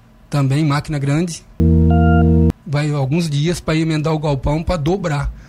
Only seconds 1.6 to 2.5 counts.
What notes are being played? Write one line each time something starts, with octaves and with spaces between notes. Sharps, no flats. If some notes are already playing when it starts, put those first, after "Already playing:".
Already playing: E2 E3 A#3
F5